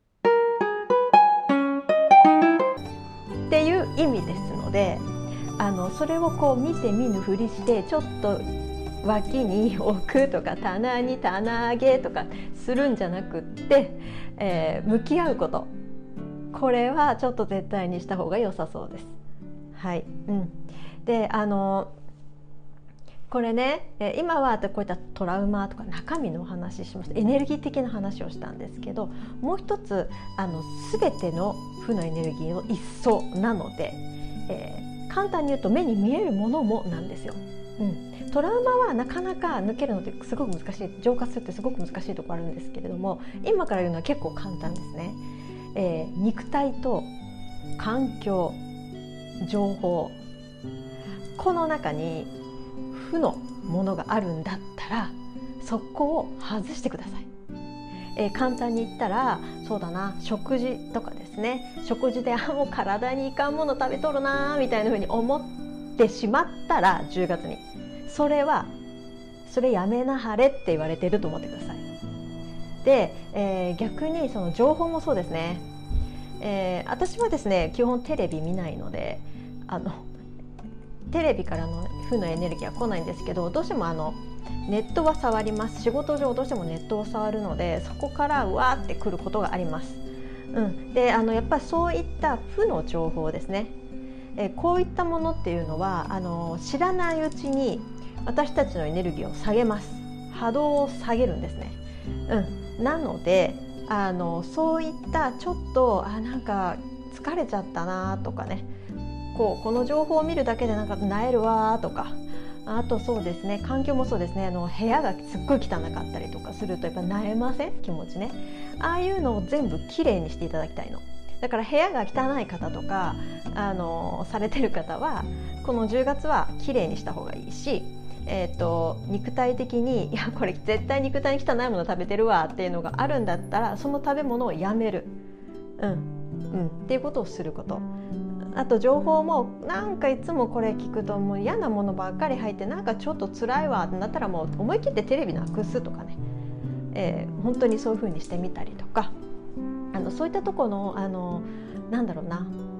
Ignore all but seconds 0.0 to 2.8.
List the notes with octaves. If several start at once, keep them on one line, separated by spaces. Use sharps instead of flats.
A#4
G#4
B4
G#5
C#4
D#5
G5
D#4
E4
C5